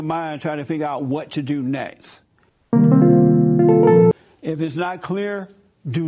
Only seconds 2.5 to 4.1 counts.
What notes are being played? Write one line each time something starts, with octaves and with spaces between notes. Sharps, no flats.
C3 D#3 G3 A#3
C4
F4
F4
A4
A#4
A#2 F3 A4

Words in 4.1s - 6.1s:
If it's not clear, do